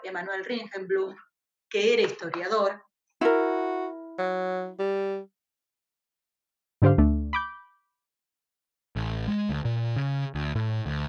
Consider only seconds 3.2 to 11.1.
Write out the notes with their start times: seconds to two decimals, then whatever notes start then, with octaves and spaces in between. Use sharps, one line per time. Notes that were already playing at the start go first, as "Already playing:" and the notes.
3.21 E4 F#4 A#4
4.19 F#3
4.79 G3
6.82 G#2 D3 G4 C5 F5
6.98 D2 A3 D4
7.33 B5 D6 G6
8.96 A1
9.28 G#3
9.49 D2
9.65 A#2
9.96 C#3
10.35 D2
10.55 A2
10.86 D2